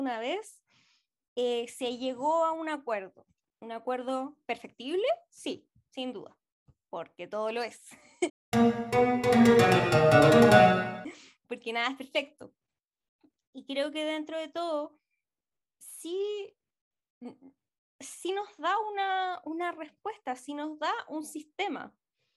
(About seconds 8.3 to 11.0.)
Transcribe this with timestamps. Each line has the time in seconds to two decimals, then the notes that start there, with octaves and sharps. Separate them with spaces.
8.53 A#3
8.93 B3
9.24 B3
9.32 A#3
9.45 A#3
9.59 F#3
9.72 F3
9.92 D#3
10.12 D3
10.22 D#3
10.32 A#3
10.42 G#3
10.52 F#3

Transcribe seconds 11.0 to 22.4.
porque nada es perfecto. Y creo que dentro de todo, sí, sí nos da una, una respuesta, sí nos da un sistema.